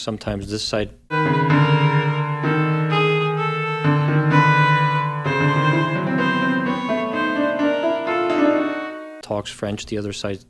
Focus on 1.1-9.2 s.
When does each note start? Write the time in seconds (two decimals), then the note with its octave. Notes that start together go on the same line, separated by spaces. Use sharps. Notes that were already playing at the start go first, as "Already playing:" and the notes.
Already playing: D#3 B4
1.25 C#3
1.49 D3 A#4
2.43 D#3 A4
2.90 G#4
3.37 A4
3.84 D3
4.08 D#3
4.31 D3 B4
5.25 C#3 C5
5.40 D3
5.56 D#3
5.72 E3
5.95 F#3
6.07 C4
6.18 B3 C5
6.41 C4
6.66 B3 C#5
6.89 A3
7.13 D#4 C5
7.35 D4
7.59 D4 A#4
7.83 E4
8.06 F4 A4
8.30 D#4
8.38 D4
8.45 D#4
8.53 F#4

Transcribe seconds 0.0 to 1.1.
Sometimes this side